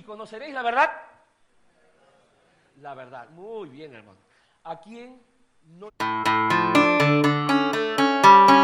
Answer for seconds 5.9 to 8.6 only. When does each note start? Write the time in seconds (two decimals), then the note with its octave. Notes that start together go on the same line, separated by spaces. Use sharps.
6.00 A2
6.25 A2
6.50 F3
6.75 D4
7.00 D3
7.24 D3
7.49 C#4
7.73 A3
7.98 C#4
8.23 G3
8.48 C#4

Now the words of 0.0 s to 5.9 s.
conoceréis la verdad. La verdad. Muy bien, hermano. ¿A quién no